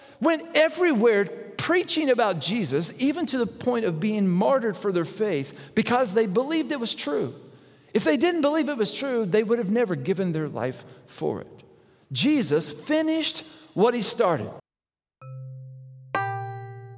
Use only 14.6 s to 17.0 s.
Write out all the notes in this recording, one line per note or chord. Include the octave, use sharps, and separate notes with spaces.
C3
A#2 G4 B5